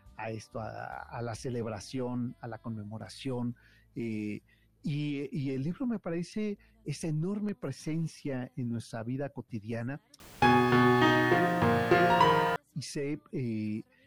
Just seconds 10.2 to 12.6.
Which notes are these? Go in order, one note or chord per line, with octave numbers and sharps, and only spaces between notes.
B2 G#5
B2
D#4
F3
A#2
F3
A#5
D#3 B5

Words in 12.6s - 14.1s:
y sé eh,